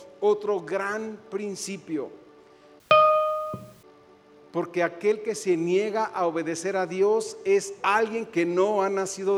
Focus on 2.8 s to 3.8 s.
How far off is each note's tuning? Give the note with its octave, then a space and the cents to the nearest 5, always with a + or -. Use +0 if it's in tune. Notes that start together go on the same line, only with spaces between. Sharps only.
D#5 -15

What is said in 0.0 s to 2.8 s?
otro gran principio